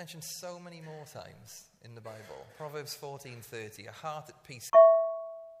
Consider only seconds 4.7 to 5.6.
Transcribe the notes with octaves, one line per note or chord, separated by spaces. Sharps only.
E5 C#6